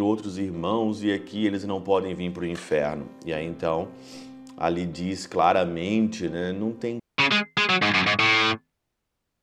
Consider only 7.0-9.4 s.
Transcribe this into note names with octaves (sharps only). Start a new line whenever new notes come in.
C#3
G#3
G#3
F#3
G#2
F#2
G#2
A2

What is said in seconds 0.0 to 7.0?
outros irmãos e aqui eles não podem vir para o inferno. E aí então ali diz claramente, né, não tem